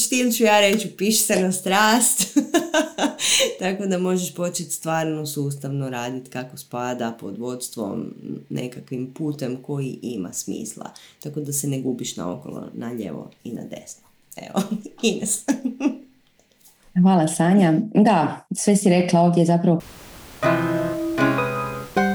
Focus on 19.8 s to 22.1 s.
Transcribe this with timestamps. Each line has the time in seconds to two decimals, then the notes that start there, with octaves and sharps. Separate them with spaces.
20.43 C3 E3 F3 E4 D#5
21.18 C3 G#3 C#4
21.38 B4 D#6
21.96 G3 C5 F#5